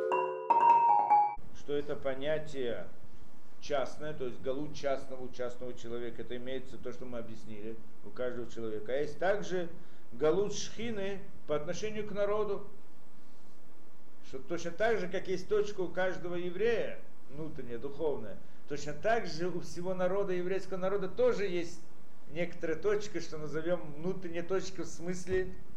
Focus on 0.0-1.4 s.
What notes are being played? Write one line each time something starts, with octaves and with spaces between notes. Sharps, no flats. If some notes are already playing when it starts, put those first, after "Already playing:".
Already playing: F#4 A4 C5
B5
A#5
B5
A#5
G#5
G5
G#5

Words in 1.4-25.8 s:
что это понятие частное, то есть галут частного частного человека, это имеется то, что мы объяснили у каждого человека. А есть также галут шхины по отношению к народу, что точно так же, как есть точка у каждого еврея, внутренняя, духовная, точно так же у всего народа, еврейского народа тоже есть некоторая точка, что назовем внутренняя точка в смысле